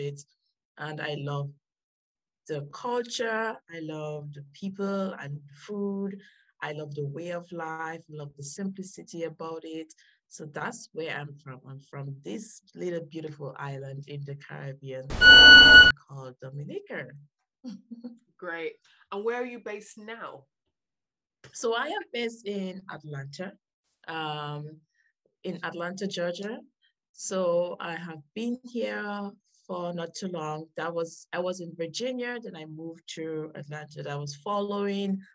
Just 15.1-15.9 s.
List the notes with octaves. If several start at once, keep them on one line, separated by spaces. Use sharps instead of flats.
F#6